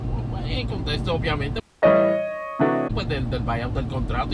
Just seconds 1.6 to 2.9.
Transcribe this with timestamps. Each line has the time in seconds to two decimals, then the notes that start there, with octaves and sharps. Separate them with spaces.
1.82 A2 E3 G3 C#5 D#5
2.59 C3 E3 A3 D4 F#4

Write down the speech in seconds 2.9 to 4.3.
pues del, del buyout del contrato